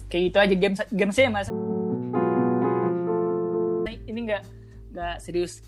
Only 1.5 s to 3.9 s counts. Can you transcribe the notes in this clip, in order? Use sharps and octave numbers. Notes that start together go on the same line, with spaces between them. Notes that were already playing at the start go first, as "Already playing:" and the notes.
Already playing: A2 F#3 A3
F#3 A3
B2
F#3 B3 F4 G#4
B2
F#3 B3 F4 G#4
F3
A3 F4 A4
F3
A3 F4 A4